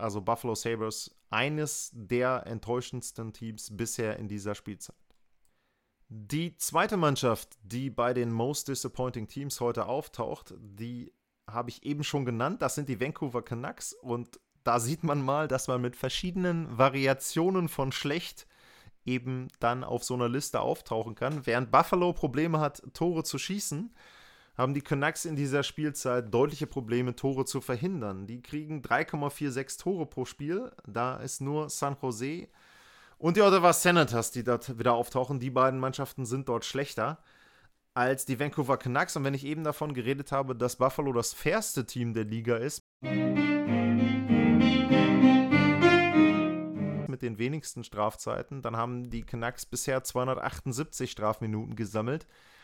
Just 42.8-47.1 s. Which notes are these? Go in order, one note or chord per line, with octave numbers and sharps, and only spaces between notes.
C3 G3 D#4
D4
G#2 F3 G#3 A#3
C4
F2 D#3 G#3 A#3
C4
C3 D#3 G3 C4
C4
G2 D3 G3 D4
F4
C3 F3 G#3 D#4
G2 D3 G#3